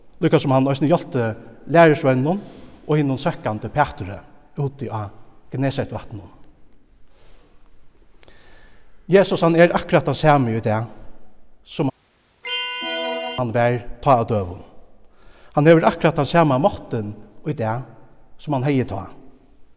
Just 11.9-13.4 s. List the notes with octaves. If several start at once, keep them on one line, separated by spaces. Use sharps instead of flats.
B4 C7 F7 G7
B3 E4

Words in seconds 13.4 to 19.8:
han var ta av døven. Han er akkurat han samme måten i det som han heier ta.